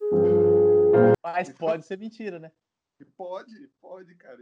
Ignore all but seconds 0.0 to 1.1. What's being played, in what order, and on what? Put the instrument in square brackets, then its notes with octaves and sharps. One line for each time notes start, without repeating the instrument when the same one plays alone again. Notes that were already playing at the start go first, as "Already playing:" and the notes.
Already playing: [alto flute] G#4
[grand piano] G2 F3 C4 F4
A#2 G3 A#3 F4 C5